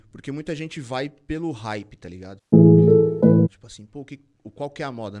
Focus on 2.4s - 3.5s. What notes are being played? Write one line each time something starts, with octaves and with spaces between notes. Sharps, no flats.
A2 E3 G#4
A4
A2 E3 B4